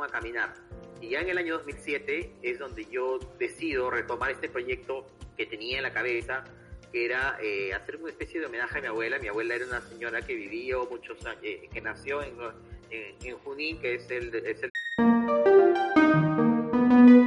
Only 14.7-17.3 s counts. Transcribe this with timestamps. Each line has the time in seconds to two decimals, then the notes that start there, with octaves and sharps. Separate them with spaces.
14.75 A#6
14.99 A#3
15.28 D5
15.46 G4
15.59 F4
15.75 G5
15.96 D#4
16.14 D#3
16.38 A#3
16.73 B3
16.90 B3
17.08 B4